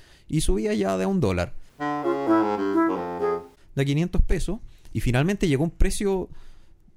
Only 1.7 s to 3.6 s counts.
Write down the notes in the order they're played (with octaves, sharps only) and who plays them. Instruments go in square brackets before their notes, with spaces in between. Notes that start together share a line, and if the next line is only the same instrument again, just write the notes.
[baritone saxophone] D3
[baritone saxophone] C#3 [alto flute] F4
[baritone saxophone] A2 [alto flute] E4
[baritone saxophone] G#2
G2
[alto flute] E4
[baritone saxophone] F#2
F2
[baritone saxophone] F2 [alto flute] G#4